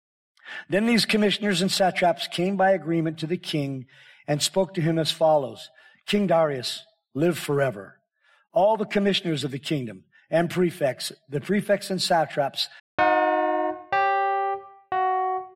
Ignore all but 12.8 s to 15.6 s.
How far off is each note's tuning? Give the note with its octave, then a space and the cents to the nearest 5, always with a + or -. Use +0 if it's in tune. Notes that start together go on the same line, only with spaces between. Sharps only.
D#4 +0 F#4 -45 F#5 +0
G4 +5 C#5 +0
F#4 +15 F5 +0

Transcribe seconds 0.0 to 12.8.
Then these commissioners and satraps came by agreement to the king and spoke to him as follows. King Darius, live forever. All the commissioners of the kingdom, and prefects, the prefects and satraps,